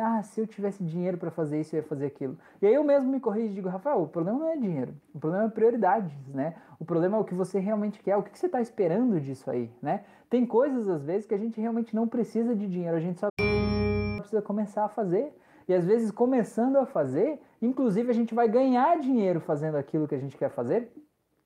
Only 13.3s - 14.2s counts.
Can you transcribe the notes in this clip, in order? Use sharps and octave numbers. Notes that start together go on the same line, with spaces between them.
C2 G2 B2 G#3 G#4 D7